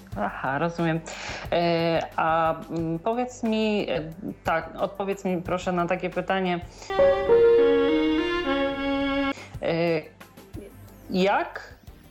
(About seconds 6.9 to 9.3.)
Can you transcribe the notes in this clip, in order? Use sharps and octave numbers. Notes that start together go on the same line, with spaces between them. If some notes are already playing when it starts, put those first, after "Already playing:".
Already playing: G4
C#5
F4 A#4
C#4
D#4
F4
C#4
C#4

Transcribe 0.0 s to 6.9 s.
Aha, rozumiem. E, a mm, powiedz mi, e, tak, odpowiedz mi proszę na takie pytanie.